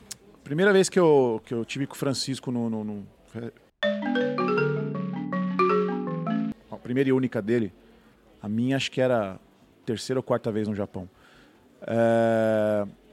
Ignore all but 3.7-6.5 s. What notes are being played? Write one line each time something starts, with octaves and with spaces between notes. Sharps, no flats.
G#3 D5
B3 D4
B4
D3 C#5
F#3 B3 D4 F#4
G#4
D3 A4
G#3 C#4
F#3
B3 D4
F#3
C#4
F#4
F#3 G#4
B3 D4
E3
A3 C#4